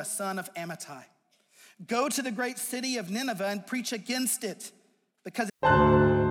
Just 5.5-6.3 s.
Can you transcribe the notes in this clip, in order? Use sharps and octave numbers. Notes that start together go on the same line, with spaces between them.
D2 G#2 C5 A5 F#6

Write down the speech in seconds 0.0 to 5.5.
son of Amittai Go to the great city of Nineveh and preach against it because